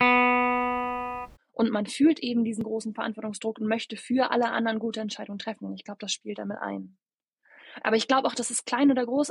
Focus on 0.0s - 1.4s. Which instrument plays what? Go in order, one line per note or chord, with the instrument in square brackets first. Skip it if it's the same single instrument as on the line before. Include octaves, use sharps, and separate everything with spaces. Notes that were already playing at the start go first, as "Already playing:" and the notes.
[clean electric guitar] B3